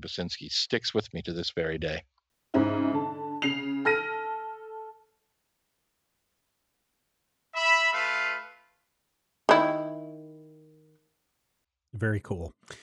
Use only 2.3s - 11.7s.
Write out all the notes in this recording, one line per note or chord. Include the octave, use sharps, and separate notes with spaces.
G#2 C#3 C4 C#4 D#4 E4
D3 A5
C#3 C7 F7
A4 F6 A#6 D#7
E5 B5
A3 F4 B4 F5
D#3 E4